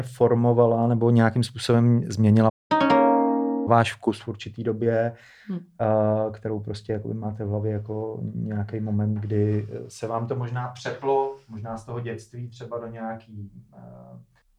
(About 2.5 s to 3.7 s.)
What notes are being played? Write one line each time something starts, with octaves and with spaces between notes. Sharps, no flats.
D#4
C#4
A#3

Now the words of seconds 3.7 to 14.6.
váš vkus v určitý době, Hmm. a, kterou prostě jakoby máte v hlavě jako nějaký moment, kdy se vám to možná přeplo, možná z toho dětství třeba do nějaký